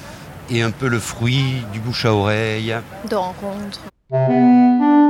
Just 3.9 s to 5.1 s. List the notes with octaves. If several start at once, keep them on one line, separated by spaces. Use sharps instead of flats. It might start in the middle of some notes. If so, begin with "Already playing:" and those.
C3
B3
D4